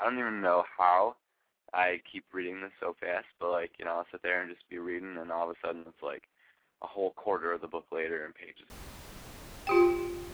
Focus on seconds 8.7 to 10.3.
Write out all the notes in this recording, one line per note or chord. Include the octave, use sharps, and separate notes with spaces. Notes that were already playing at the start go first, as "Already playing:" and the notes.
F4 G4 G5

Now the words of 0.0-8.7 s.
don't even know how I keep reading this so fast, but like you know I'll sit there and just be reading, and all of a sudden it's like a whole quarter of the book later and pages